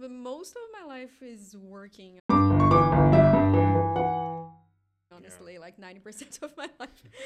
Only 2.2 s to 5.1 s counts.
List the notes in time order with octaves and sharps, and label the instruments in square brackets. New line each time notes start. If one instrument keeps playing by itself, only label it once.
[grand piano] G2 D6
G1
C#6
E3 D6
G1
G3 E5
G2
E3
E3
E3 F#5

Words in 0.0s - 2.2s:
But most of my life is working.